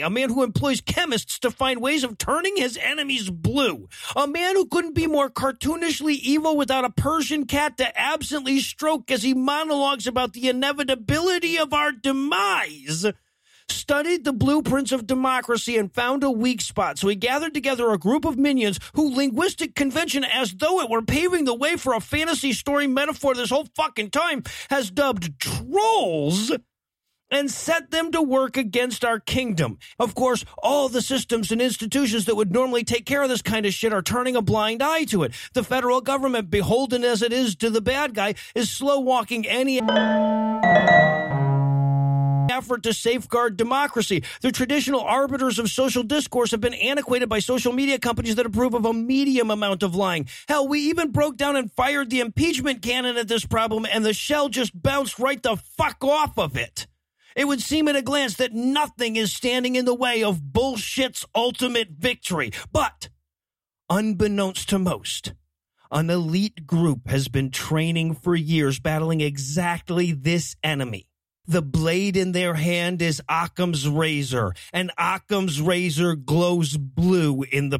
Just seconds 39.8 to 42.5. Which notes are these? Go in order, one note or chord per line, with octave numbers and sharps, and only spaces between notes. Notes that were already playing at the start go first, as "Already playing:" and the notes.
Already playing: A3
C#5
D#5
F#3 F5
F3
F#3 D#5
F3 F5
D#3
C#3